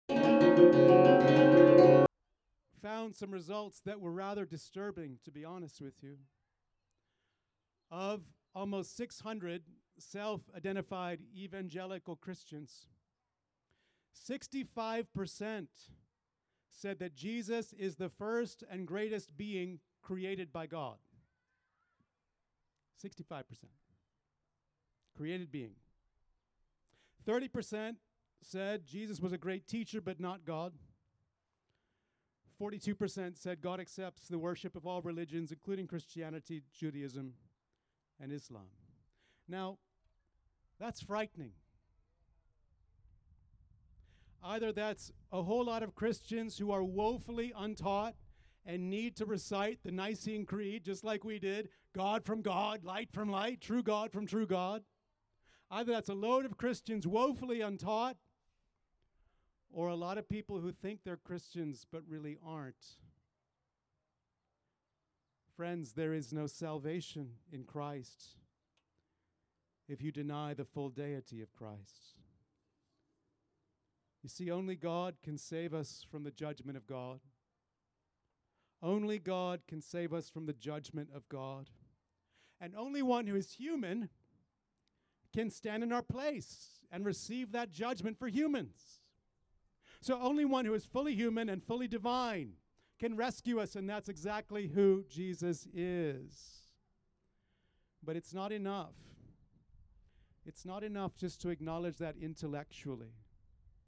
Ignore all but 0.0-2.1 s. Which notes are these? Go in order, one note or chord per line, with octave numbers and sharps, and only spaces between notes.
A#3 C#4
D#4
A#3 C#4
F3 D#4
F3
C#3
F#3
C4
C#3
D#4
C4 C#4
F3 F4
A3
F#4
C#3